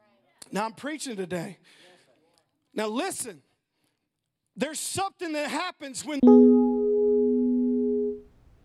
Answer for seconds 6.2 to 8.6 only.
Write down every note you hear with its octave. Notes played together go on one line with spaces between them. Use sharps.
B3 G#4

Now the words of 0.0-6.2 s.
Now I'm preaching today. Now listen. There's something that happens when